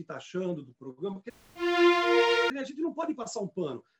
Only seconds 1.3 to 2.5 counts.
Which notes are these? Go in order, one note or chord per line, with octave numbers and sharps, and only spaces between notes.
F4
A#4